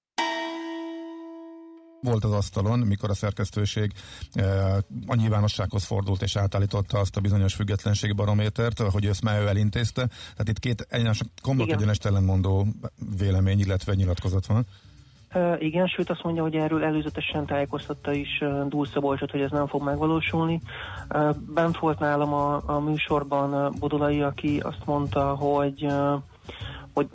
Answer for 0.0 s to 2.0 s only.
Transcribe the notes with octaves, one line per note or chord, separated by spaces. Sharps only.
E4 A#5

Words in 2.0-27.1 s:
volt az asztalon, mikor a szerkesztőség e, a nyilvánossághoz fordult és átállította azt a bizonyos függetlenségi barométert, hogy ezt már ő elintézte. Tehát itt két egyenes, Igen. egyenes ellentmondó vélemény, illetve nyilatkozat van. Igen, sőt azt mondja, hogy erről előzetesen tájékoztatta is uh, Dúl Szabolcsot, hogy ez nem fog megvalósulni. Uh, bent volt nálam a, a műsorban Bodolai, aki azt mondta, hogy, hogy